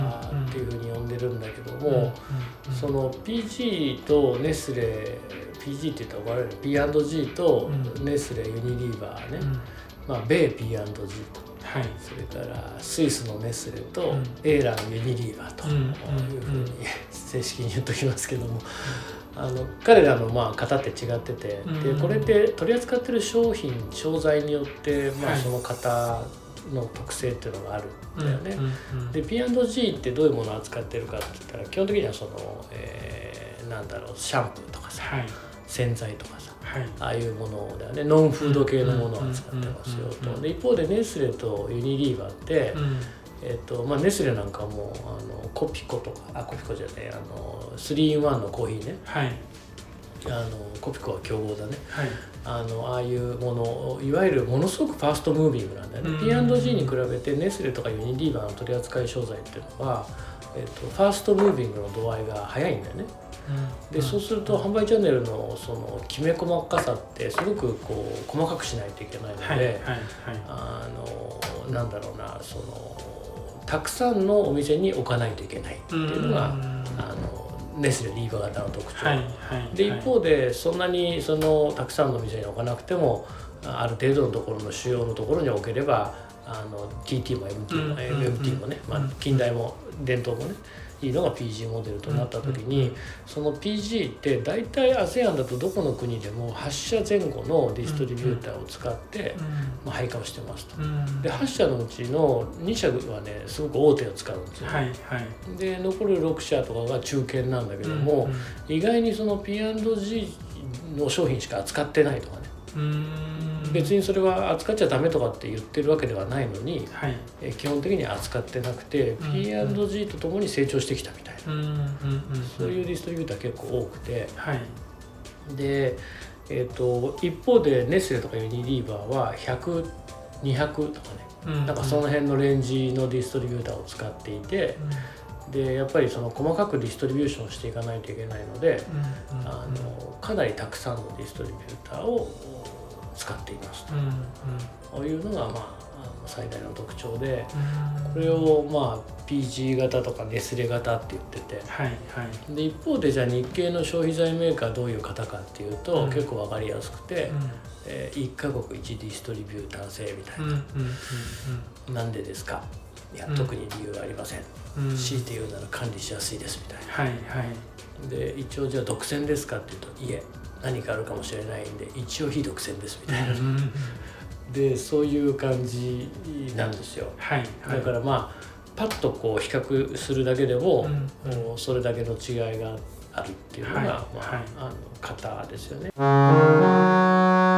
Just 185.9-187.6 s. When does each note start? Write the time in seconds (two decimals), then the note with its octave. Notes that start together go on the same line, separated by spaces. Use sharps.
185.99 C#3
186.28 D#3
186.59 F#3